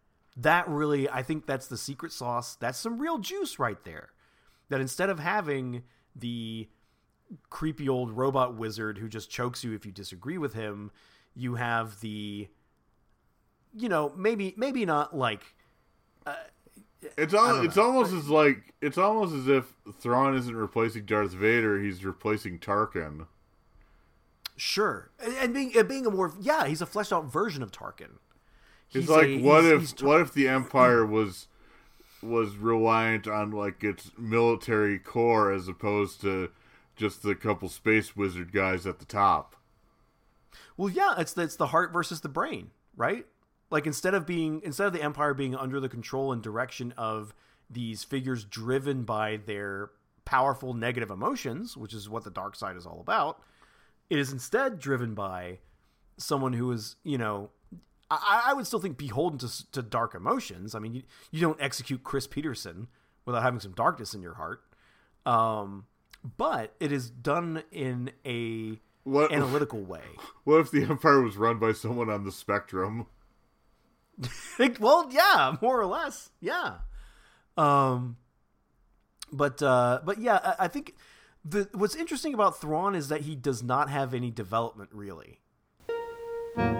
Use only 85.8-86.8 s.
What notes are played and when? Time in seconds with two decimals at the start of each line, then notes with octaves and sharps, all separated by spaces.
85.89 A#4
86.57 E2 A2 F#3 A#3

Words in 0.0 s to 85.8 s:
That really, I think that's the secret sauce. That's some real juice right there. That instead of having the creepy old robot wizard who just chokes you if you disagree with him, you have the you know, maybe maybe not like uh, It's al- it's know. almost as like it's almost as if Thrawn isn't replacing Darth Vader; he's replacing Tarkin. Sure and, being and being a more yeah he's a fleshed out version of Tarkin. It's He's like a- what he's- if he's Tar- what if the Empire was was reliant on like its military core as opposed to just the couple space wizard guys at the top. well yeah it's the, it's the heart versus the brain right like instead of being instead of the Empire being under the control and direction of these figures driven by their powerful negative emotions, which is what the dark side is all about, it is instead driven by someone who is you know I, I would still think beholden to, to dark emotions. I mean, you, you don't execute Chris Peterson without having some darkness in your heart. Um, but it is done in a What analytical way. what if the Empire was run by someone on the spectrum? Well, yeah, more or less, yeah. Um, but uh, but yeah, I, I think the what's interesting about Thrawn is that he does not have any development really.